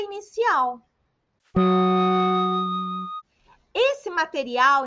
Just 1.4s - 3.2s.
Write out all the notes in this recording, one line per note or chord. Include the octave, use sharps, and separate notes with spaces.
F#3 F#4 D#6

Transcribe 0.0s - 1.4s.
inicial.